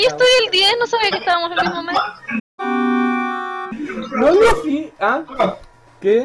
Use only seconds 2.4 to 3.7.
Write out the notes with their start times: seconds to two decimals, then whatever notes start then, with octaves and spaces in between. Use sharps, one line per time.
2.59 B3 C#4 F#4 G4 G5 D6
3.30 E6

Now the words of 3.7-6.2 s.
No, no, sí. ¿Ah? ¿Qué?